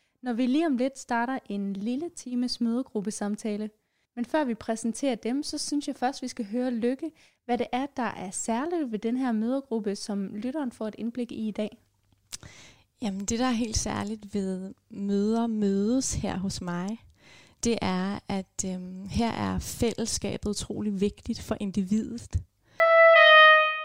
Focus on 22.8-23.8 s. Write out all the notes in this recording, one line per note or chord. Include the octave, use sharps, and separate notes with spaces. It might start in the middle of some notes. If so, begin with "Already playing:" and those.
Already playing: E5
D#5